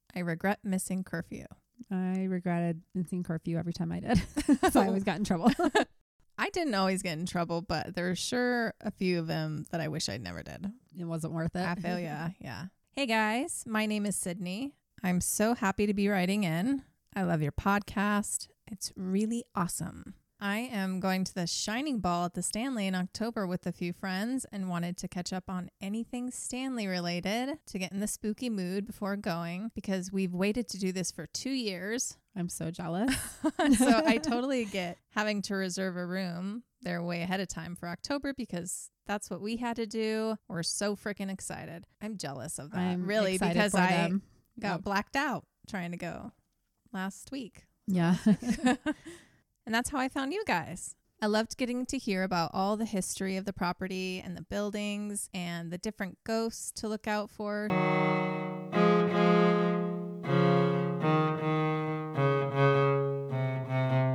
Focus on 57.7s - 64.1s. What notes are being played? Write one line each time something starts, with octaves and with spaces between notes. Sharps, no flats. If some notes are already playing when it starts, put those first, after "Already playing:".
Already playing: D#3 F#3
F3 G#3
F3 G#3
C#3 F3
D#3
D#3
C#3
C#3
C3
C3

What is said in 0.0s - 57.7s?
I Regret Missing Curfew. I regretted missing curfew every time I did. so I always got in trouble. I didn't always get in trouble, but there's sure a few of them that I wish I never did. it wasn't worth it. I feel yeah, Yeah. Hey guys, my name is Sydney. I'm so happy to be writing in. I love your podcast. It's really awesome. I am going to the Shining Ball at the Stanley in October with a few friends and wanted to catch up on anything Stanley related to get in the spooky mood before going because we've waited to do this for two years. I'm so jealous. so I totally get having to reserve a room there way ahead of time for October because that's what we had to do. We're so freaking excited. I'm jealous of that, I'm really, because I them. got Yep. blacked out trying to go last week. Yeah. And that's how I found you guys. I loved getting to hear about all the history of the property and the buildings and the different ghosts to look out for.